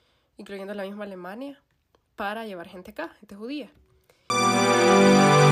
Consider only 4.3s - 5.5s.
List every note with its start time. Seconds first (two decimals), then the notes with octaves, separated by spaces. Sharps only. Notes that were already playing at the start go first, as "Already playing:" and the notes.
Already playing: A#2 G3 B3 D6
4.91 D3 G3 B3 D6